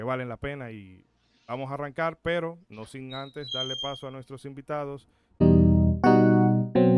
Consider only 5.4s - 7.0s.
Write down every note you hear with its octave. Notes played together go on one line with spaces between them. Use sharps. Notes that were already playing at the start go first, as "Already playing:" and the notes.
Already playing: E2 B2 G3 D#4
B2 G3 D#4 F#4 F#5
B2 F#3 C4